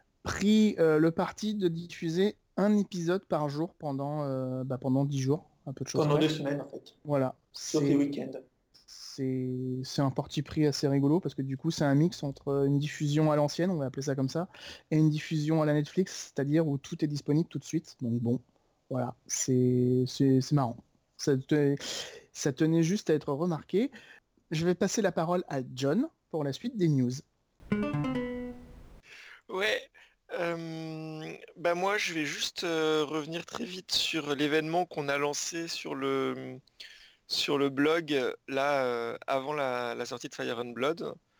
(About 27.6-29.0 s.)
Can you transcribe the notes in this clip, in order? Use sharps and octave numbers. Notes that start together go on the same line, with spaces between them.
G#3
D4
D3
C4
B3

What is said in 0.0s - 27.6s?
pris euh, le parti de diffuser un épisode par jour pendant, bah, pendant 10 jours. Un peu de choses pendant deux semaines en fait. Voilà. Sur les week-ends. C'est un parti pris assez rigolo parce que du coup c'est un mix entre une diffusion à l'ancienne, on va appeler ça comme ça, et une diffusion à la Netflix, c'est-à-dire où tout est disponible tout de suite. Donc bon, voilà, c'est marrant. Ça, ça tenait juste à être remarqué. Je vais passer la parole à John pour la suite des news.